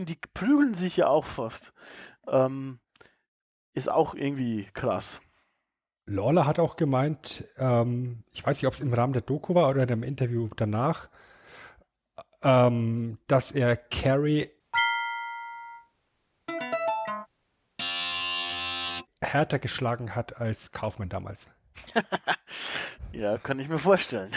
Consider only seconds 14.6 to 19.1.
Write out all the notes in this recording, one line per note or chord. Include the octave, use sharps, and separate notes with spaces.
A#5 F6 B6 C7 G7
E4
B3
E5
A5
G#3
C4 F4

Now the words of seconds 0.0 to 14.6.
die prügeln sich ja auch fast. Ähm, ist auch irgendwie krass. Lawler hat auch gemeint, ähm, ich weiß nicht, ob es im Rahmen der Doku war oder einem Interview danach, ähm, dass er Carrie